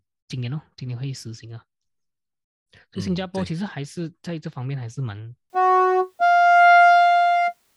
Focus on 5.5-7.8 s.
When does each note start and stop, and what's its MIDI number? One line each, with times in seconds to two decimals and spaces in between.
5.55 6.00 66
6.21 7.47 77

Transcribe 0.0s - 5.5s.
今年哦，今年会实行啊。所以新加坡其实还是在这方面还是蛮。